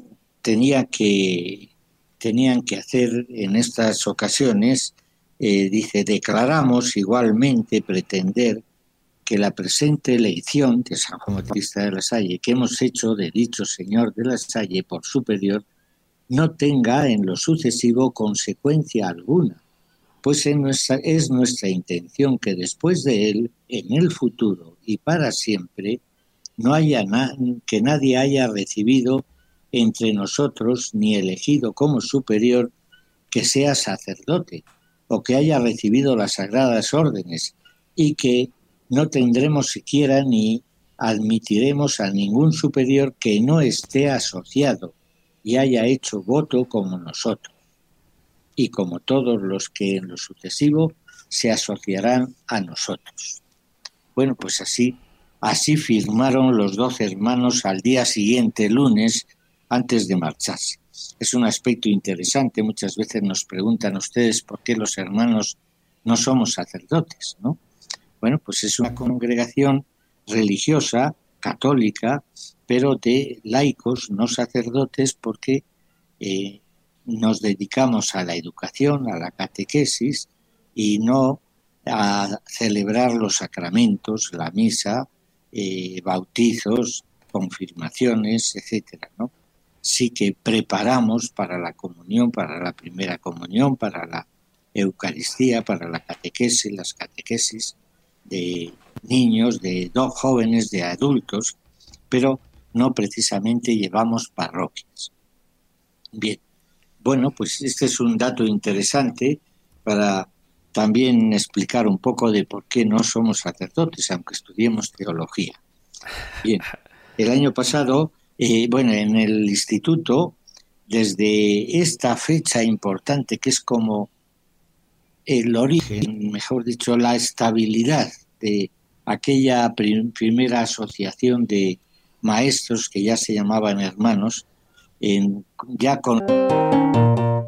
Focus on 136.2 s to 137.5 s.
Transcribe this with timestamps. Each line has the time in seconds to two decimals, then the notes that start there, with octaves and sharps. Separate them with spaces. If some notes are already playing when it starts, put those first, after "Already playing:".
Already playing: G3
136.28 C4
136.49 D#3
136.72 C#4
136.94 A#2
137.17 A#2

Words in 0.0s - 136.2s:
tenía que tenían que hacer en estas ocasiones, eh, dice, declaramos igualmente pretender que la presente elección de San Juan Bautista de la Salle que hemos hecho de dicho señor de la Salle por superior no tenga en lo sucesivo consecuencia alguna, pues es nuestra intención que después de él, en el futuro y para siempre, no haya que nadie haya recibido entre nosotros ni elegido como superior que sea sacerdote o que haya recibido las sagradas órdenes y que no tendremos siquiera ni admitiremos a ningún superior que no esté asociado y haya hecho voto como nosotros y como todos los que en lo sucesivo se asociarán a nosotros. Bueno, pues así Así firmaron los doce hermanos al día siguiente, lunes, antes de marcharse. Es un aspecto interesante. Muchas veces nos preguntan ustedes por qué los hermanos no somos sacerdotes, ¿no? Bueno, pues es una congregación religiosa, católica, pero de laicos, no sacerdotes, porque eh, nos dedicamos a la educación, a la catequesis y no a celebrar los sacramentos, la misa, eh, bautizos, confirmaciones, etcétera, ¿no? Sí que preparamos para la comunión, para la primera comunión, para la Eucaristía, para la catequesis, las catequesis de niños, de dos jóvenes, de adultos, pero no precisamente llevamos parroquias. Bien, bueno, pues este es un dato interesante para también explicar un poco de por qué no somos sacerdotes, aunque estudiemos teología. Bien, el año pasado, eh, bueno, en el instituto, desde esta fecha importante que es como el origen, mejor dicho, la estabilidad de aquella primera asociación de maestros que ya se llamaban hermanos, en, ya con